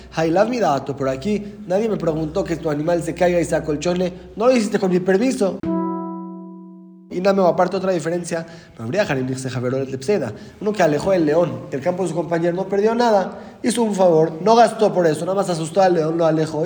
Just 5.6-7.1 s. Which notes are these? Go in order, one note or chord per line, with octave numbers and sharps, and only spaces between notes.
F#3 E4